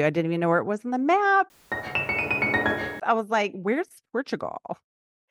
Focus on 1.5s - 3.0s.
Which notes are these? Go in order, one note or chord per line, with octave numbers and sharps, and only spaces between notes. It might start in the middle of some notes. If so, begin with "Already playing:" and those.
A#6
E7
C#7
D#7
D#7
C#7
A#6
G#6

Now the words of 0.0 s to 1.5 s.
I didn't even know where it was on the map.